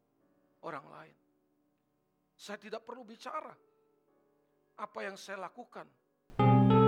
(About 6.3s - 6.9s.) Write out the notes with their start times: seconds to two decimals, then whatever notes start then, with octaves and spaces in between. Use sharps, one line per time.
6.39 B2 G3 C4 G#4
6.70 A4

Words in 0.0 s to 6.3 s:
Orang lain. Saya tidak perlu bicara apa yang saya lakukan